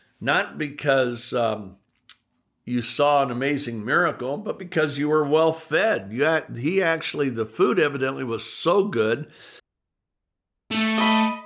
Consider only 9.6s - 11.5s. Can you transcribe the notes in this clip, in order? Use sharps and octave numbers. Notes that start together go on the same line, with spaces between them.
A3
D#5 B5